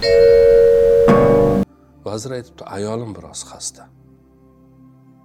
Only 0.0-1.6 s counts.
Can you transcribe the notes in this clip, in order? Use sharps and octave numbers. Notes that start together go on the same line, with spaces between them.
A#4 C#5 E5
D2 G2 B2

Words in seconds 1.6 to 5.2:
Vazir aytibdi ayolim biroz xasta.